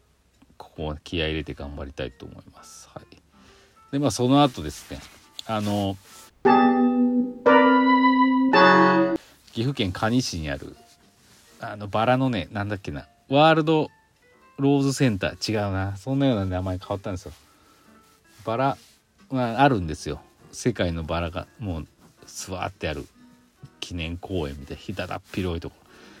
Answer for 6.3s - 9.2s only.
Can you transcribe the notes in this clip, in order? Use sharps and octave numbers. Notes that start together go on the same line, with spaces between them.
B3 G4 G#4 A5
C4 A#4 B4 D5 B5
C#3 F#3 E4 G#4 A5 F#6